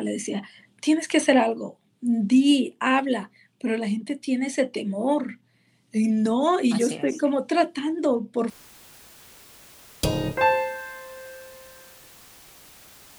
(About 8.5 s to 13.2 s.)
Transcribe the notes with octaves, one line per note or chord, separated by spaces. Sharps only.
D1 C#3 F3 D#4
C5 A5